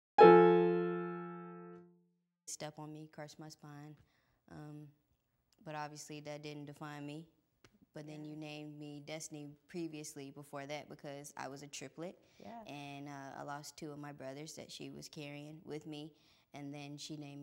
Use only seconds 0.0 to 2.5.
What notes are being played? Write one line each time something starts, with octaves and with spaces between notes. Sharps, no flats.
F3 A4 G#5